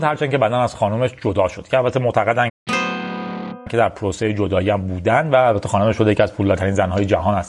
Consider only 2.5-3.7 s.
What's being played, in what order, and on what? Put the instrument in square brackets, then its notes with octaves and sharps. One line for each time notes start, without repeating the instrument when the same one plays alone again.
[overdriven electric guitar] A2 F#3 [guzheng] B3 C5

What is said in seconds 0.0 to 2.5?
هرچند که بعدا از خانومش جدا شد. که البته معتقدن